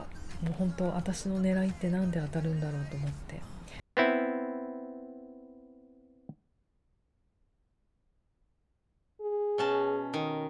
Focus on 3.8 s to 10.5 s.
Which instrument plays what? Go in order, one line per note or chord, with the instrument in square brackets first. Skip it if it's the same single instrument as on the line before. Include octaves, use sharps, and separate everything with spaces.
[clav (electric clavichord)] B3 C4 E4
[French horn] G#4
[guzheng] B2 C#4 A5
D#3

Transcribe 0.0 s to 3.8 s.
もう本当私の狙いって何で当たるんだろうと思って。